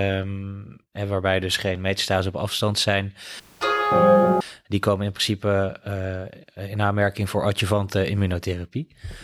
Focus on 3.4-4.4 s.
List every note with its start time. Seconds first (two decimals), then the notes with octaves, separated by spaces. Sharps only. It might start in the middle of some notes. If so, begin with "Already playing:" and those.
3.61 F4 G#4 C#5
3.91 F3 G3
4.22 F#3 G#3